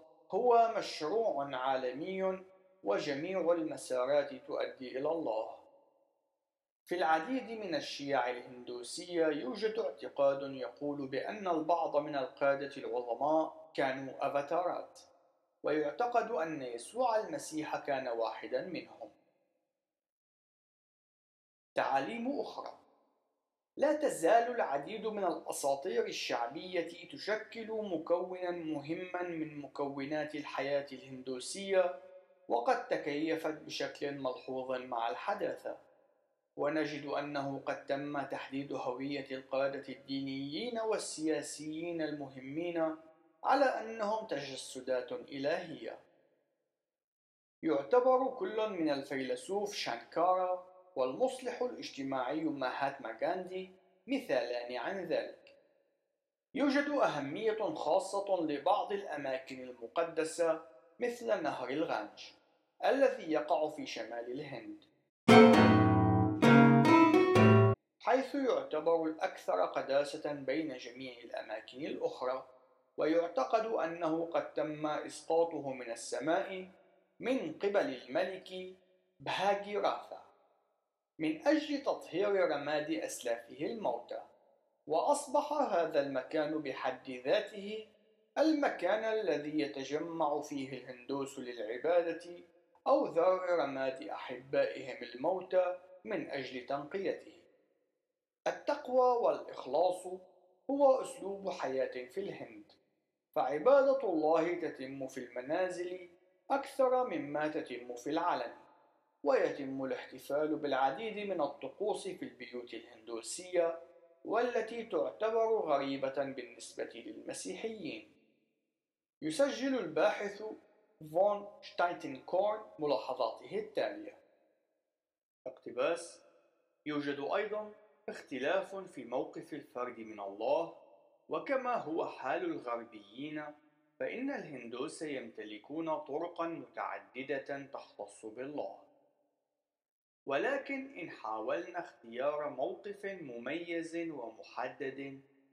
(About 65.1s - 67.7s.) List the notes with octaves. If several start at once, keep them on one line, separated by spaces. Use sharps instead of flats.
A#3 A4 C5 E5 F#5 A5
F#2 A2 B3 D#4
C#3 A#3 D#4
D#4 E4
F#4
A2 G3